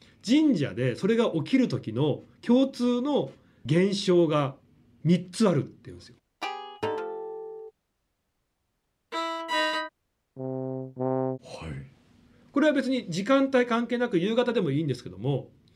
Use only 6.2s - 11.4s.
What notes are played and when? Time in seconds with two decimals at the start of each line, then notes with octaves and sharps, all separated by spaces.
6.42 B3 G4 G#4
6.83 D3 D#4 G4 A4
6.98 F3
9.12 E4
9.48 D#4 B5
10.37 C3
10.98 C3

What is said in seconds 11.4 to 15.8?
はいこれは別に時間帯関係なく夕方でもいいんですけども